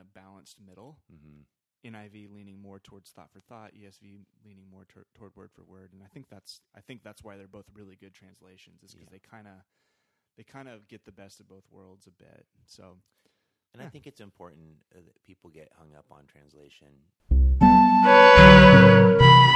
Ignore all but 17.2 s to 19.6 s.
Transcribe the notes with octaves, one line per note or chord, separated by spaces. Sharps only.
C2
F#3 G3 B3 A5
B4 C#5
C2 D3 E3 F#3 G4
A2 C#3 C4 A#4
C3 E3 B5